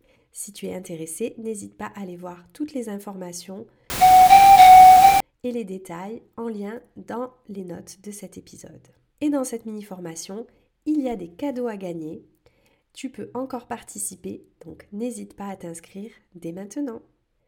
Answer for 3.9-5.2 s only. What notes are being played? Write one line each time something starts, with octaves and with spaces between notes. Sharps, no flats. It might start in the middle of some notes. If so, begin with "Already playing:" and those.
F#5
G5
F#5
G5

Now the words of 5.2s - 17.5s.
et les détails en lien dans les notes de cet épisode. Et dans cette mini-formation, il y a des cadeaux à gagner. Tu peux encore participer, donc n'hésite pas à t'inscrire dès maintenant.